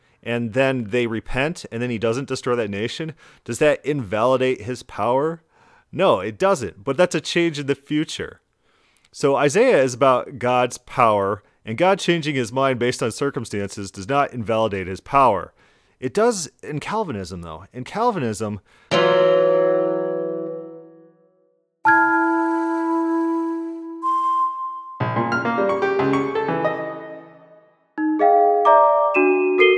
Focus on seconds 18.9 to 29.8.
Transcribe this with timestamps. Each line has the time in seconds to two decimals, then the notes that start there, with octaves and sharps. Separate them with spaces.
18.91 E3 F#3 F4
21.85 E4 A5 F6 G#6
24.03 C6
25.00 A#1
25.16 A#2
25.32 F6
25.45 A#3
25.58 G3
25.69 C#6
25.82 G4
25.99 C#2
26.13 C#6
26.35 A4
26.48 E3
26.65 D#5
27.98 D#4
28.19 G#4 D#5 F5 G5
28.65 D5 E5 A#5 D6
29.14 D4 F#4 D#7 E7
29.58 F#4 A4 A#4 C7 D#7 G7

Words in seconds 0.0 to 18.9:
and then they repent, and then he doesn't destroy that nation, does that invalidate his power? No, it doesn't. But that's a change in the future. So Isaiah is about God's power and God changing his mind based on circumstances does not invalidate his power. It does in Calvinism, though. In Calvinism,